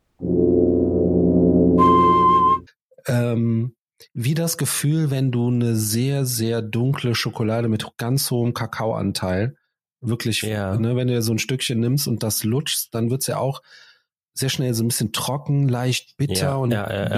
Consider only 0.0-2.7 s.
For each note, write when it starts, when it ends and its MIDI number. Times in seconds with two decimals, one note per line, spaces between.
0.22 2.58 35
0.22 2.58 41
1.79 2.53 84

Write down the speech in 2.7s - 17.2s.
ähm, wie das Gefühl, wenn du eine sehr, sehr dunkle Schokolade mit ganz hohem Kakaoanteil, wirklich, Ja. ne, wenn du so ein Stückchen nimmst und das lutschst, dann wird's ja auch sehr schnell so ein bisschen trocken, leicht bitter Ja, und ja, ja, ja.